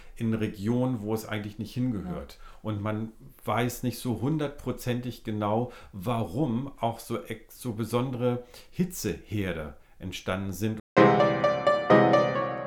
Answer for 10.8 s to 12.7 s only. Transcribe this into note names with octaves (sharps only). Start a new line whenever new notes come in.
C2 C3 E3 G#3 C5
D5
D5
D5
C2 C3 E3 G#3 D#5
D5
C#5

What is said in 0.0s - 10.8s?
in Regionen, wo es eigentlich nicht hingehört. Ja. Und man weiß nicht so hundertprozentig genau, warum auch so, so besondere Hitzeherde entstanden sind.